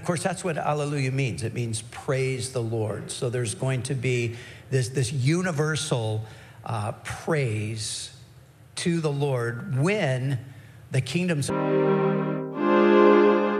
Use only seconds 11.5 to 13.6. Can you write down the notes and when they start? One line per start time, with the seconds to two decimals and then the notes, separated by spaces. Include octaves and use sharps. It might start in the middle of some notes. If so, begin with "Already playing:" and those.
Already playing: D#3 G3 C4
12.55 G#3 D4 F4 G#4 C5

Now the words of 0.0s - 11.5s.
course, that's what Alleluia means. It means praise the Lord. So there's going to be this, this universal uh, praise to the Lord when the kingdoms